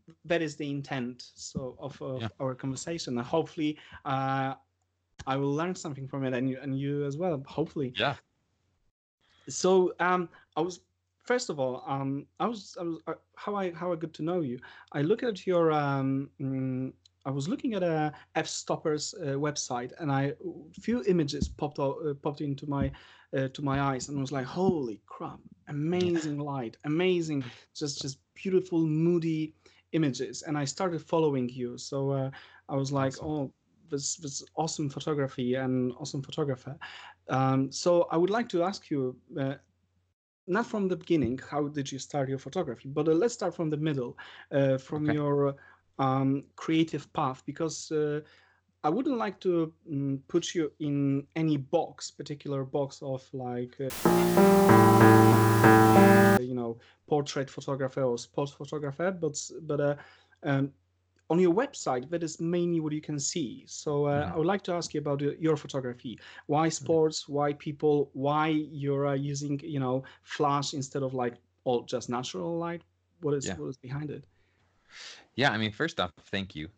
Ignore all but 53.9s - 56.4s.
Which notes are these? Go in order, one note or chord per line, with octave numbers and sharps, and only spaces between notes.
A#1
G3
A2
A2
A2
A2
G3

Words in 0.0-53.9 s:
that is the intent so of, of yeah. our conversation. And hopefully uh, i will learn something from it and you and you as well hopefully. Yeah. So um i was first of all um i was, I was uh, how i how i got to know you. I look at your um mm, I was looking at a Fstoppers uh, website, and I few images popped out, uh, popped into my uh, to my eyes, and I was like, "Holy crap! Amazing light, amazing, just just beautiful, moody images and I started following you. So uh, I was like, awesome. oh, this this awesome photography and awesome photographer. Um, so I would like to ask you. Uh, not from the beginning, how did you start your photography? But uh, let's start from the middle, uh, from okay. your um, creative path, because uh, I wouldn't like to um, put you in any box, particular box of like uh,